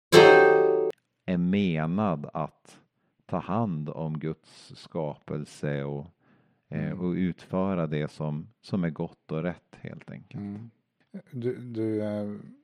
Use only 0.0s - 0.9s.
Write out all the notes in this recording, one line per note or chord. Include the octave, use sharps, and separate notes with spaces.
D#4 F#4 G4 A4 C5 C#5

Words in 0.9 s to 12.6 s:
är menad att ta hand om Guds skapelse och, eh, mm. och utföra det som, som är gott och rätt helt enkelt. Mm. Du, du äh,